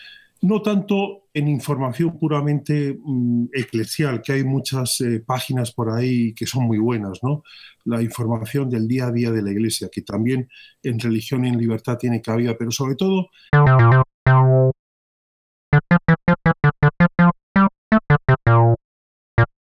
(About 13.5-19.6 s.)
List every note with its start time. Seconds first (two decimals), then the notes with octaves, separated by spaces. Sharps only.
13.53 D3
13.67 C3
13.79 A#2
13.92 C3
14.26 C3
15.73 D3
15.91 F3
16.08 E3
16.28 F3
16.46 E3
16.64 D3
16.83 D3
17.00 F3
17.19 F3
17.56 G3
17.92 A3
18.10 D3
18.29 C3
18.47 A#2
19.38 A#2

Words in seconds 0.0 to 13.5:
No tanto en información puramente mm, eclesial, que hay muchas eh, páginas por ahí que son muy buenas, ¿no? La información del día a día de la Iglesia, que también en religión y en libertad tiene cabida, pero sobre todo